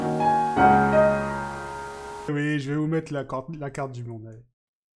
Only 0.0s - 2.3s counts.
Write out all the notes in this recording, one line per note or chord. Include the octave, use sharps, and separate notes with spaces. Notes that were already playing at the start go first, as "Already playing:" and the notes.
Already playing: D#3 A#3 C#4 F#4
G#5
C#2 C#3 G#3 C#4 F#5
D#5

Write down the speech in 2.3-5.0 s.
oui, je vais vous mettre la, carte- la carte du monde.